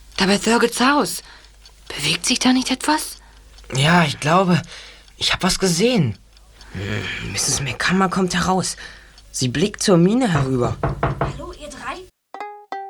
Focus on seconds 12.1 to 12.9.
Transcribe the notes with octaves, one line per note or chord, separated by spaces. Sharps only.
G4
G#4
G4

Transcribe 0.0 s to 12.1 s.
Da bei Thurgoods Haus. Bewegt sich da nicht etwas? Ja, ich glaube, ich habe was gesehen. Mrs. McCumber kommt heraus. Sie blickt zur Mine herüber. Hallo, ihr drei?